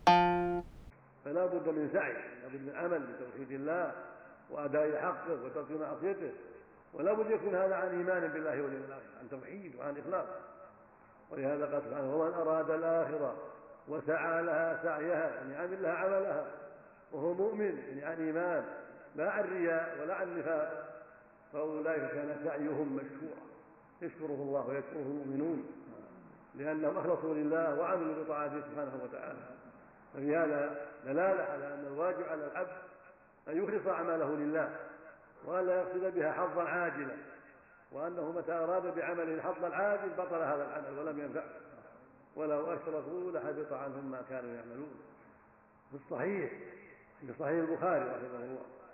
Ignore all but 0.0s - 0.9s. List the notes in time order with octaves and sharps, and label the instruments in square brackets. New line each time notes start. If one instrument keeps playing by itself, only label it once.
[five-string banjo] F3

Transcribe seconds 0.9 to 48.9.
فلا بد من سعي لا بد من عمل بتوحيد الله وأداء حقه وترك معصيته. ولا بد يكون هذا عن إيمان بالله واليوم الآخر عن توحيد وعن إخلاص. ولهذا قال سبحانه ومن أراد الآخرة وسعى لها سعيها يعني عمل لها عملها وهو مؤمن يعني عن إيمان لا عن رياء ولا عن نفاق فأولئك كان سعيهم مشكورا. يشكره الله ويشكره المؤمنون. لأنهم أخلصوا لله وعملوا بطاعته سبحانه وتعالى. ففي هذا دلالة على أن الواجب على العبد أن يخلص أعماله لله وأن لا يقصد بها حظا عاجلا وأنه متى أراد بعمله الحظ العاجل بطل هذا العمل ولم ينفعه. ولو أشركوا لحبط عنهم ما كانوا يعملون. في الصحيح في صحيح البخاري رحمه الله